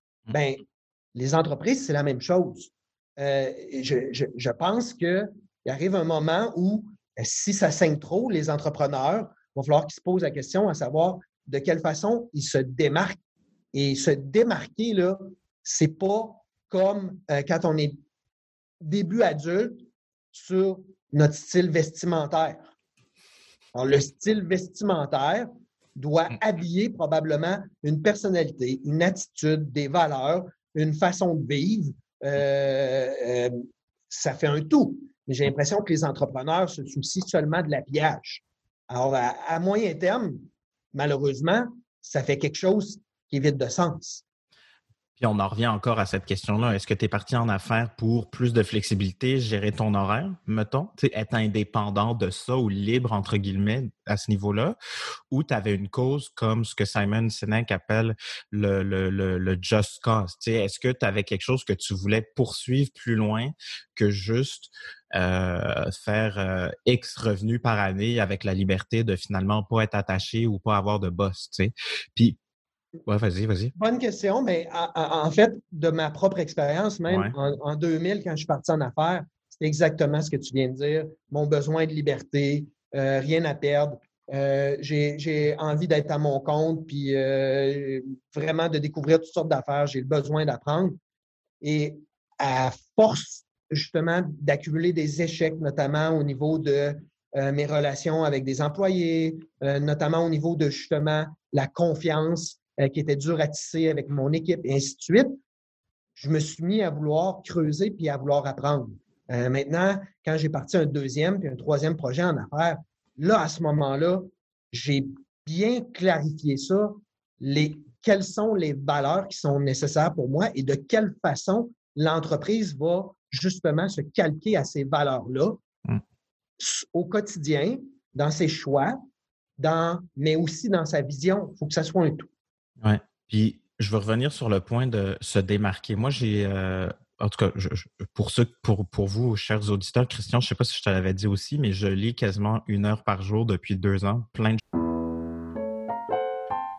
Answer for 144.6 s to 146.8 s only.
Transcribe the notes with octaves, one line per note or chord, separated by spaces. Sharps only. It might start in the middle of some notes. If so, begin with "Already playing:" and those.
E2 B3 E4
A3 C#5
F5 A#5
A4 C5 F#5
G5 A5 C6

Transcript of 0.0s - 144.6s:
Mm. Ben, les entreprises, c'est la même chose. Euh, je, je, je, pense qu'il arrive un moment où, si ça saigne trop, les entrepreneurs, il va falloir qu'ils se posent la question à savoir de quelle façon il se démarque. Et se démarquer, là, c'est pas comme euh, quand on est début adulte sur notre style vestimentaire. Alors, le style vestimentaire doit mm. habiller probablement une personnalité, une attitude, des valeurs, une façon de vivre. Euh, euh, ça fait un tout. Mais j'ai l'impression que les entrepreneurs se soucient seulement de l'habillage. Alors, à moyen terme, malheureusement, ça fait quelque chose qui est vide de sens. Puis on en revient encore à cette question-là. Est-ce que tu es parti en affaires pour plus de flexibilité, gérer ton horaire, mettons, être indépendant de ça ou libre, entre guillemets, à ce niveau-là, ou tu avais une cause comme ce que Simon Sinek appelle le, le, le, just cause? Est-ce que tu avais quelque chose que tu voulais poursuivre plus loin que juste euh, faire euh, X revenus par année avec la liberté de finalement pas être attaché ou pas avoir de boss, tu sais? Puis Ouais, vas-y, vas-y. Bonne question, mais en, fait, de ma propre expérience, même en, 2000, quand je suis parti en affaires, c'est exactement ce que tu viens de dire. Mon besoin de liberté, euh, rien à perdre. Euh, j'ai envie d'être à mon compte, puis euh, vraiment de découvrir toutes sortes d'affaires. J'ai le besoin d'apprendre. Et à force, justement, d'accumuler des échecs, notamment au niveau de mes relations avec des employés, notamment au niveau de justement la confiance euh, qui était dure à tisser avec mon équipe et ainsi de suite. Je me suis mis à vouloir creuser puis à vouloir apprendre. maintenant, quand j'ai parti un deuxième puis un troisième projet en affaires, là, à ce moment-là, j'ai bien clarifié ça, les, quelles sont les valeurs qui sont nécessaires pour moi et de quelle façon l'entreprise va justement se calquer à ces valeurs-là hmm. au quotidien, dans ses choix, dans, mais aussi dans sa vision. Il faut que ça soit un tout. Oui. Puis, je veux revenir sur le point de se démarquer. Moi, j'ai, euh, en tout cas, pour ceux, pour, pour vous, chers auditeurs, Christian, je sais pas si je te l'avais dit aussi, mais je lis quasiment une heure par jour depuis deux ans, plein de